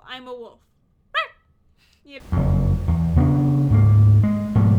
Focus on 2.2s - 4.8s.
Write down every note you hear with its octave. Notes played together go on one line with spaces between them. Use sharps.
F#1 F2
E2
C#3 B3 C4 D4
D2 G#2 A3 A#3
G#3
G#2 B2 F3 G3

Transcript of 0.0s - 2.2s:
I'm a wolf. You